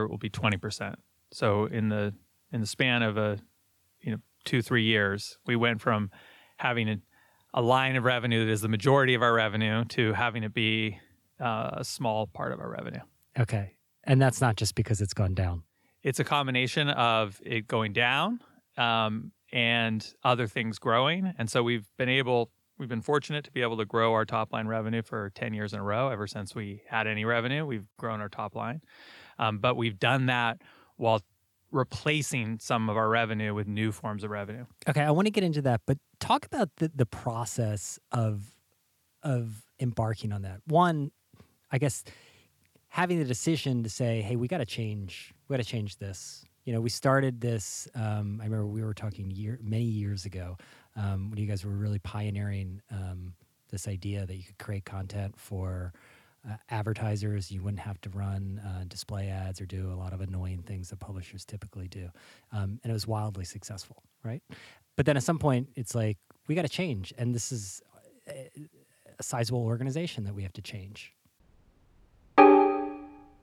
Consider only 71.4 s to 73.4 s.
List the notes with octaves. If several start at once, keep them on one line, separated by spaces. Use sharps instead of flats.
D4 G4 G#4 C#5 G5 G#5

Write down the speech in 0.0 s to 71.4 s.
it will be twenty percent. So in the in the span of a you know two three years, we went from having a, a line of revenue that is the majority of our revenue to having it be uh, a small part of our revenue. Okay, and that's not just because it's gone down. It's a combination of it going down um, and other things growing. And so we've been able, we've been fortunate to be able to grow our top line revenue for 10 years in a row. Ever since we had any revenue, we've grown our top line. Um, but we've done that while replacing some of our revenue with new forms of revenue. Okay, I want to get into that, but talk about the, the process of of embarking on that. One, I guess having the decision to say, "Hey, we got to change. We got to change this." You know, we started this. Um, I remember we were talking year, many years ago um, when you guys were really pioneering um, this idea that you could create content for uh, advertisers. You wouldn't have to run uh, display ads or do a lot of annoying things that publishers typically do. Um, and it was wildly successful, right? But then at some point, it's like, we got to change. And this is a, a sizable organization that we have to change.